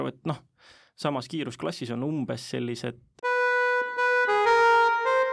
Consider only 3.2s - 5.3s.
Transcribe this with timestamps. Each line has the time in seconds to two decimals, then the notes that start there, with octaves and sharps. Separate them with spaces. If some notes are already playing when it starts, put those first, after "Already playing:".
3.24 B4
3.97 B4
4.28 G#4
4.46 A#4
5.05 C5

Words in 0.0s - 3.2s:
aru, et noh, samas kiirusklassis on umbes sellised